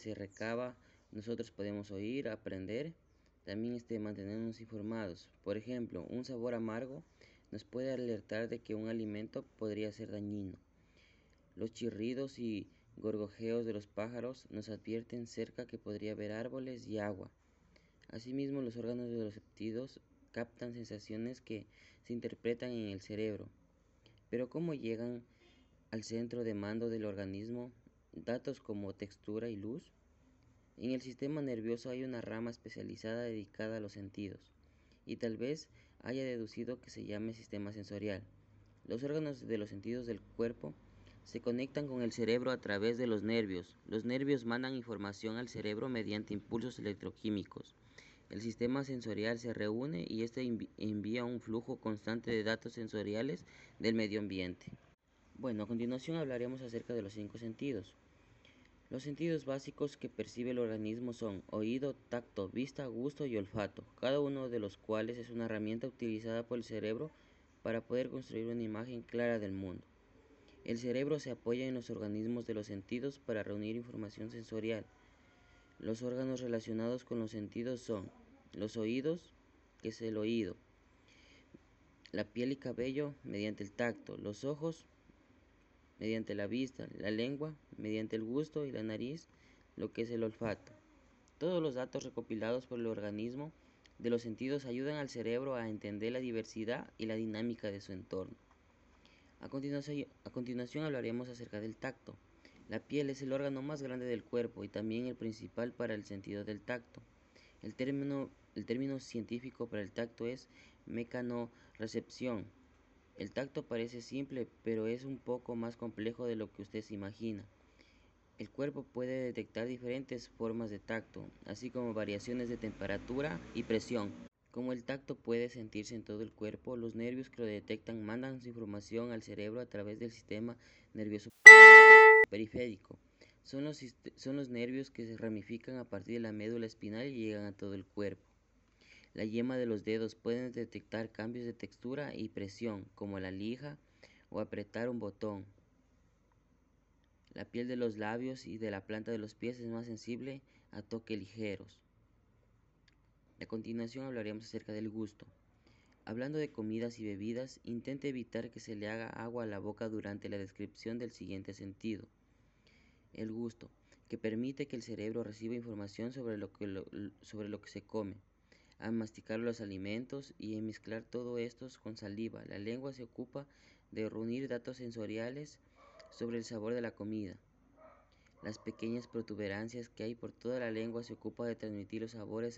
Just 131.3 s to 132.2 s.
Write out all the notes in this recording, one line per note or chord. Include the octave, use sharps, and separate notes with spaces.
A4 B6